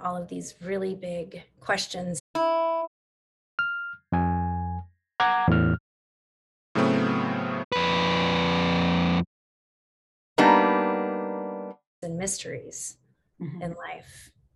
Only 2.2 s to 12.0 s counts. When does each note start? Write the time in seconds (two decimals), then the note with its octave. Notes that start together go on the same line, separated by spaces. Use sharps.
2.35 E4
3.59 F6
4.12 F2 G#5
5.20 F#5 A#5 D6 G#6
5.48 E2 A2 F6
6.75 A2 C#3 F#3 A3 B3 C4
7.72 F2 B4
10.38 G3 A#3 B3 D4 D#4